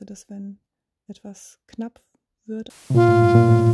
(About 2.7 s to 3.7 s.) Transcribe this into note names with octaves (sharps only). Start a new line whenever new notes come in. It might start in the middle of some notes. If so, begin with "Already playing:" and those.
C3
A#2 F4
A2
G2
A#2
A2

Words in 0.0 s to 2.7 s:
dass wenn etwas knapp wird,